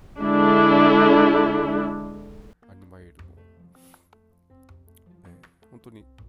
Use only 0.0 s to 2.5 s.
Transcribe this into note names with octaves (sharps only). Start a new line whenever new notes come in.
D3 G#3 D4 E4